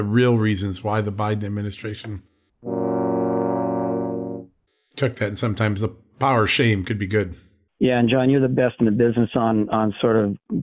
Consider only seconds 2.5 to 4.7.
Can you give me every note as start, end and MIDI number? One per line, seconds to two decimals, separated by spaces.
2.65 4.39 42
2.65 4.39 46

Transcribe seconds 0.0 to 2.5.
real reasons why the Biden administration